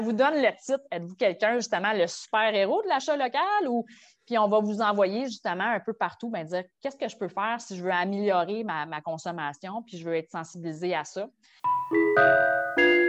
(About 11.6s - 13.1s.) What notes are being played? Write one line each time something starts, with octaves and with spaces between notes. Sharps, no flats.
B5
E4 G#4 B6
C#5 E5 F5 D#6 F#6 G6
D4 F4 B4 G#6 C7 F7